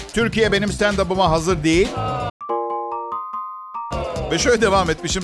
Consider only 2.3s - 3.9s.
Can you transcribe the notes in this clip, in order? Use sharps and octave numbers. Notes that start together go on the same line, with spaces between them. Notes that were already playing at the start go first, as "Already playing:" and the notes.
D6
F4 A#4 D5 G#5 C6
G#5 C6
A#5 D6
C6 D#6
C6 D#6
A#5 D6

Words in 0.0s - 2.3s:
Türkiye benim stand-up'ıma hazır değil.